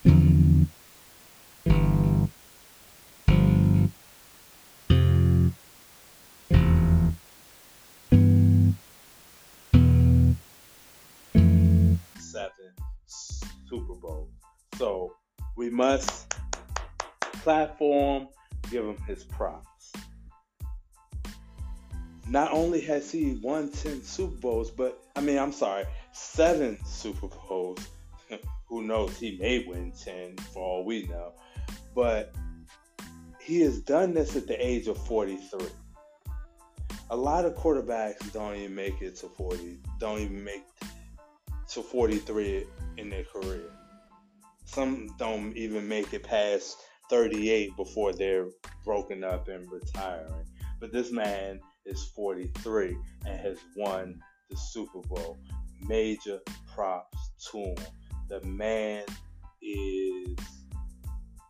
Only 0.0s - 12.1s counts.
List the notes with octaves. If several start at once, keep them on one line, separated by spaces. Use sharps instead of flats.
E2 D3 F3 C4
G1 G2 E3
G1 G2 F3
F2 C3 F3
F1 E2 C3 F3
G2 E3 B3
E2 B2 B3
F2 E3 A3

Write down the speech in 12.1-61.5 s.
seven Super Bowls. So we must platform, give him his props. Not only has he won 10 Super Bowls, but I mean, I'm sorry, seven Super Bowls. Who knows? He may win 10 for all we know. But he has done this at the age of 43. A lot of quarterbacks don't even make it to 40, don't even make to 43 in their career. Some don't even make it past 38 before they're broken up and retiring. But this man is 43 and has won the Super Bowl. Major props to him. The man is